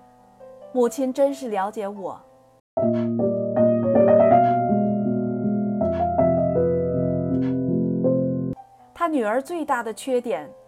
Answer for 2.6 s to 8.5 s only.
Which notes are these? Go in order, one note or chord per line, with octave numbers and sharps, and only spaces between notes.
E5
A#2 D#5
G3 A#3 D5
A#2 D#5
C#5
G3 A#3 D5
D#5
E5
B2 F5
G#3
B2
G#3
F2 E5
F5
C3 F3 E5
D#5
F2 B4
C3 F3
C3
F3 A3
C3 C5